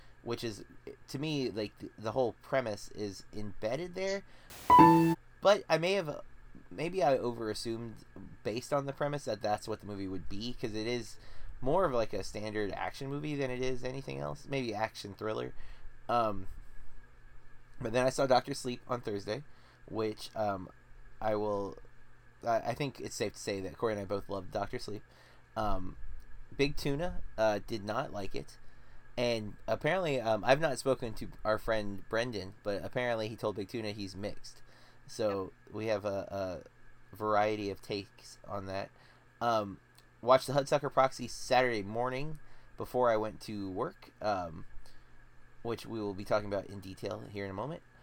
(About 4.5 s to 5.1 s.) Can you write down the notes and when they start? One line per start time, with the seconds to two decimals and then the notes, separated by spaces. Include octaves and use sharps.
4.70 B5
4.79 E3 A5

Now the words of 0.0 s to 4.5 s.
which is to me like the, the whole premise is embedded there.